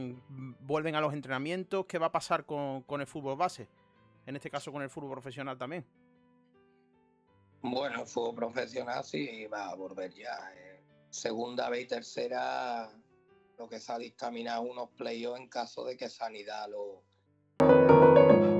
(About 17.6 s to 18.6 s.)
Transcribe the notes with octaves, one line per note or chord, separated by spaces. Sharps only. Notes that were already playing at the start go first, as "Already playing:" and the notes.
Already playing: F2 D#3 C#5
B4
F2 D#3 A#4
B4
C#5
G#2 F3 C#5